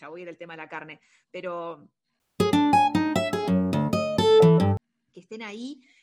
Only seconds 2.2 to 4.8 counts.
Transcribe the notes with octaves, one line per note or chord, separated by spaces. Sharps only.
G#4
D4
G#5
D#4
E5
G#4
F#2
D2
D#5
A4
E3
G2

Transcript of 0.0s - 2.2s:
voy a ir al tema de la carne, pero